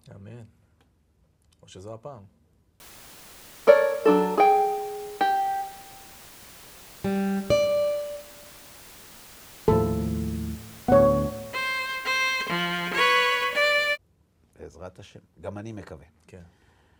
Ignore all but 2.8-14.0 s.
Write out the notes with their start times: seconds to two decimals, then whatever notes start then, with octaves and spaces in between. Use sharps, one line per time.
3.67 A4 A#4 C#5 D5
4.05 F#3 D4 A4
4.38 G#4 G5
5.21 G4
7.04 G3
7.50 D5
9.68 D#2 A2 F3 A4
10.88 D2 A2 B3 C#5 F#5
11.53 C5
12.05 C5
12.49 F3
12.94 B4 C#5
13.55 D5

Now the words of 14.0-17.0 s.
בעזרת השם. גם אני מקווה. כן.